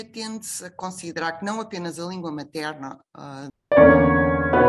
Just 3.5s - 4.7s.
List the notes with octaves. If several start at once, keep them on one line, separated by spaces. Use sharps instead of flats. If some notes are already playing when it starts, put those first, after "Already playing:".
D5
E2 D3 A#3 C#4 C#5
B2 B3 B4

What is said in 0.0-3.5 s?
tende-se a considerar que não apenas a língua materna uh,